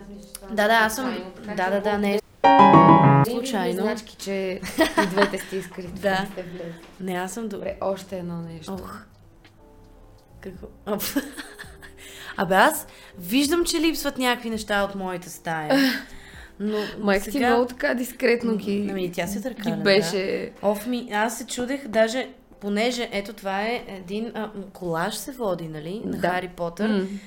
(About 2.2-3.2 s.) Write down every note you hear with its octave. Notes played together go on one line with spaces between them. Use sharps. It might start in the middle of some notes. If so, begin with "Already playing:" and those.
C#4 G5 A#5
G3 G#5 B5
E3 A#5 C#6
E3 G#5 B5
C#3